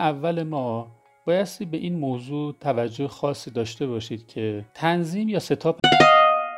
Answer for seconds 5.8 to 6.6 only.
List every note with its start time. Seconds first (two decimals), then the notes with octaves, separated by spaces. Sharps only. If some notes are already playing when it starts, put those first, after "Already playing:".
5.84 F#5
5.92 F5
6.00 D#5